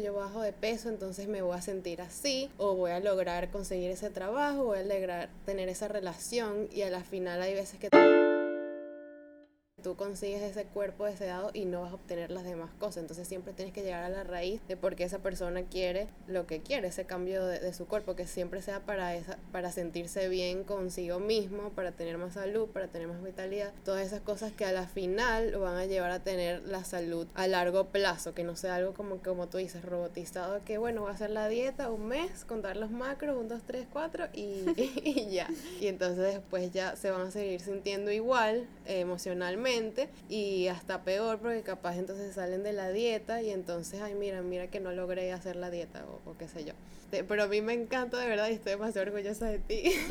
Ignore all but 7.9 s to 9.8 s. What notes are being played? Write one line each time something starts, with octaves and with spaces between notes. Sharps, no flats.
D4 F4 A4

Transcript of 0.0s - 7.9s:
yo bajo de peso, entonces me voy a sentir así, o voy a lograr conseguir ese trabajo, voy a lograr tener esa relación y a la final hay veces que